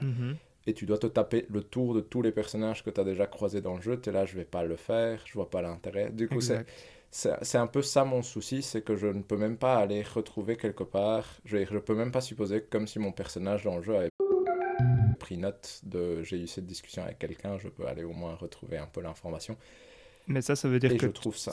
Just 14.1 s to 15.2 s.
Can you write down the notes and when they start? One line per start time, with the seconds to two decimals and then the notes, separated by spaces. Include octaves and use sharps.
14.20 G4
14.32 F#4
14.46 F5
14.62 G5
14.79 B2
14.98 G#2